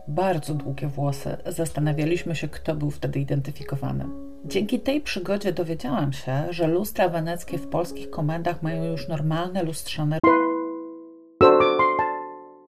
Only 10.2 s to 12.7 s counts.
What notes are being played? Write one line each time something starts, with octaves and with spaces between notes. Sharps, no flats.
E4 B4 C6
D4 F#4 A4 C5 E6
D6
C6
A5